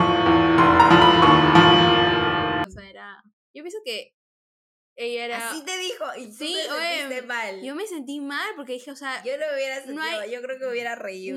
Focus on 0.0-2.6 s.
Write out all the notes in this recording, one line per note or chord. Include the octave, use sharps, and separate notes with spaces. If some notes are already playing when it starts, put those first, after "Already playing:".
Already playing: E2 F3 C#6
E2
F1 C6
A#5
F3
B5
D#2 C#6
F3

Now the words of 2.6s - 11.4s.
O sea, era... Yo pienso que ella era... Así te dijo y tú Sí, te oye, sentiste mal. Yo me sentí mal porque dije, o sea, Yo lo hubiera sentido, hay- yo creo que hubiera reído.